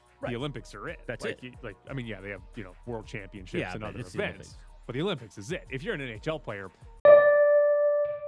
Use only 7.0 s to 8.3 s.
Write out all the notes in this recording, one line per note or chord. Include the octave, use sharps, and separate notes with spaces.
D5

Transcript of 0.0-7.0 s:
Right. the Olympics are it. That's like, it. you- like I mean, yeah, they have you know world championships Yeah, and other it's the events, but the Olympics is it. If you're an NHL player,